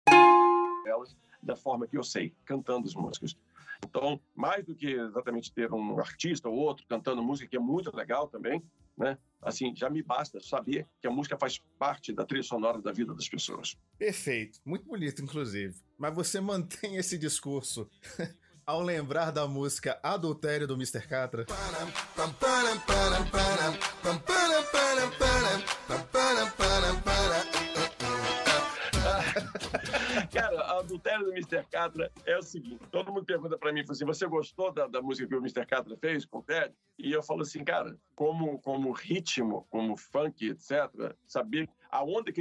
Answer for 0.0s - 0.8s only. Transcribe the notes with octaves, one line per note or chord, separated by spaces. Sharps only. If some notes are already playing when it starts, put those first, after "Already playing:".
F4 G#5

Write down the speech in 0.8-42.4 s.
elas da forma que eu sei, cantando as músicas. Então, mais do que exatamente ter um artista ou outro cantando música, que é muito legal também, né? Assim, já me basta saber que a música faz parte da trilha sonora da vida das pessoas. Perfeito, muito bonito, inclusive. Mas você mantém esse discurso ao lembrar da música Adultério do Mr. Catra? Cara, adultério do Mr. Catra é o seguinte: todo mundo pergunta para mim, assim, você gostou da, da, música que o Mr. Catra fez com o Ted? E eu falo assim, cara, como, como ritmo, como funk, etc., saber a onda que